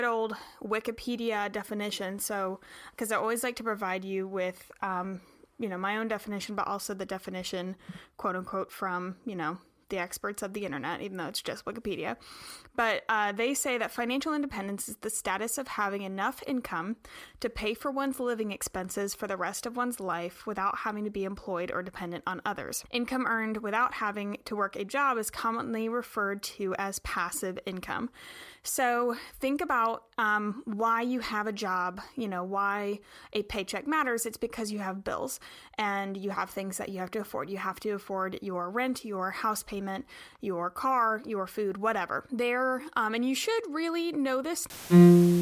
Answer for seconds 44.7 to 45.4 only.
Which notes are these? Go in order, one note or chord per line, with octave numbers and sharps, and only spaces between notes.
F3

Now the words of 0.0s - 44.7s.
old Wikipedia definition. So, because I always like to provide you with, um, you know, my own definition, but also the definition, quote unquote, from, you know, the experts of the internet, even though it's just Wikipedia. But uh, they say that financial independence is the status of having enough income to pay for one's living expenses for the rest of one's life without having to be employed or dependent on others. Income earned without having to work a job is commonly referred to as passive income. So think about um, why you have a job, you know, why a paycheck matters. It's because you have bills and you have things that you have to afford. You have to afford your rent, your house payment your car, your food, whatever. There, um, and you should really know this